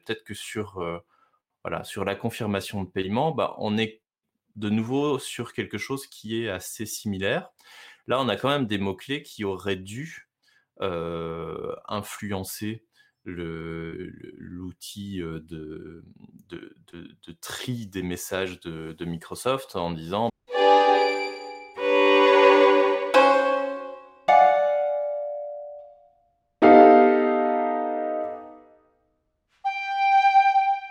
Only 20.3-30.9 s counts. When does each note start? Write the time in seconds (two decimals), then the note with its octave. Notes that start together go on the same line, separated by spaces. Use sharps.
20.52 D4 G4 G#4 B4 D5
20.97 D7
21.80 D4 G4 B4 C#5 A#5
23.14 C#4 F#4 C5
24.28 D5 F5 F#5 G#5
26.62 B3 D#4 G4 A4 F5
29.64 G5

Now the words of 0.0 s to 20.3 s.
Peut-être que sur euh, voilà sur la confirmation de paiement, bah on est de nouveau sur quelque chose qui est assez similaire. Là, on a quand même des mots clés qui auraient dû influencer l'outil euh, de, de, de, de, tri des messages de, de, Microsoft en disant